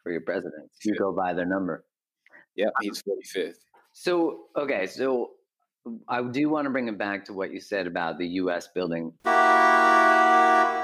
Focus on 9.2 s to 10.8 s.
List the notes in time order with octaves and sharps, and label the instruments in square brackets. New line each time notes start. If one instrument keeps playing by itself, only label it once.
[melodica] A#3 E4 F#4 G4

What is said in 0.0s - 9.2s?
for your presidents. You go by their number. Yeah, he's 45th. So okay, so I do want to bring it back to what you said about the U.S. building